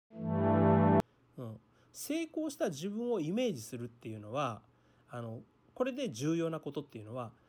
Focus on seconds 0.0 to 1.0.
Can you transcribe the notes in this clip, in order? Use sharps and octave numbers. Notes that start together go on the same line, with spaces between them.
G2 E3 A3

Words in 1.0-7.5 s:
うん、成功した自分をイメージするっていうのはあのこれで重要なことっていうのは